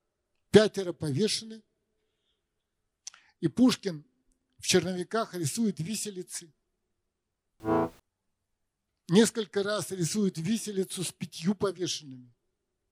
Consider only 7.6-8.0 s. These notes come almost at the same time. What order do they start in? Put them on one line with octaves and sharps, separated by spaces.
A2 E2 E3